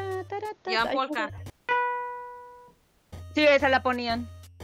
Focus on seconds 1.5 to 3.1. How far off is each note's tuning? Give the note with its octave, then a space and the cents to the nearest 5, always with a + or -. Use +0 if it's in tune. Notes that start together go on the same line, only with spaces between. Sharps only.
B4 -15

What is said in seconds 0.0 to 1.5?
Ya, Polka.